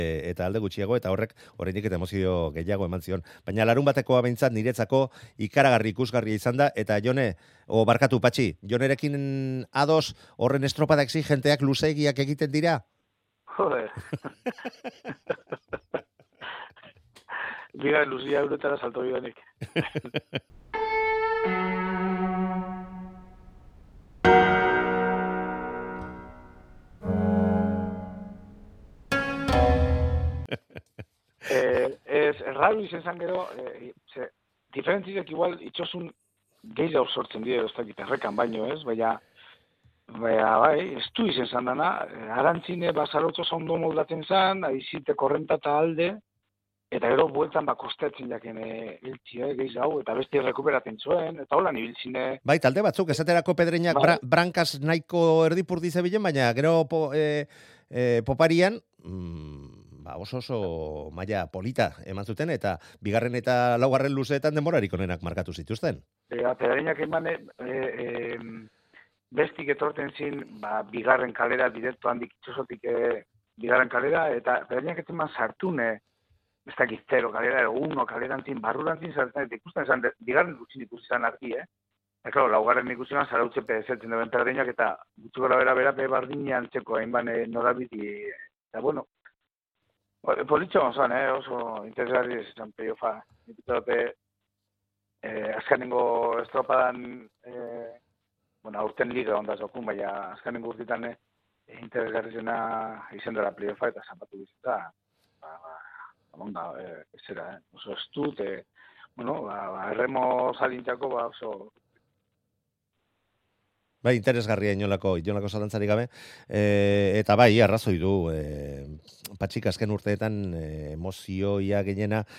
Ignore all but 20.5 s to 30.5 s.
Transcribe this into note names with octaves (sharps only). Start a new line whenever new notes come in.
A4
F#3
B1 A#4 F#5 G6
F#2 G#3
C#4
E1 D2 B2 C4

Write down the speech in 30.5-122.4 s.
eh, ez, erraru izan zan gero, eh, ze, diferentziak igual itxosun gehiago sortzen dira, ez dakit, errekan baino, ez? Baina, baina, bai, ez du izan zan dana, eh, arantzine bazarotzo ondo moldatzen zan, aizite korrenta eta alde, eta gero bueltan ba kostatzen jaken eh, iltxia, gehiago, eta beste rekuperatzen zuen, eta holan ibiltzine, Bai, talde batzuk, esaterako pedreinak Bai. bra, brankaz nahiko erdipurdi zebilen, baina gero po, e, e, poparian, mm, ba, oso oso maila polita eman zuten, eta bigarren eta laugarren luzeetan denborarik onenak markatu zituzten. Eta pedreinak eman e, e, bestik etorten zin, ba, bigarren kalera, direkto handik itxosotik e, bigarren kalera, eta pedreinak eman sartune, ez dakit zero kalera, edo uno kalera antzin, barrurantzin sartzen, ikusten de- bigarren gutxin ikusi zan argi, eh? Eta, claro, laugarren ikusi zan, zarautze pedezetzen duen pedreinak, eta gutxi gora bera, bera, be bardine antzeko, hainban e, norabiti, eta bueno, Politxo gonzan, eh? oso interesgarri izan peiofa. Nik uste dute, eh, azkenengo estropadan, eh, bueno, aurten liga ondaz okun, baina azkenengo urtitan eh, interesgarri zena izan dela playofa eta zapatu bizita, ba, ba, onda, eh, zera, eh? oso estut, eh, bueno, ba, ba, erremo zalintzako, ba, oso Bai, interesgarria inolako, inolako zalantzari gabe. E, eta bai, arrazoi du, e, patxik azken urteetan e, emozioia gehiena,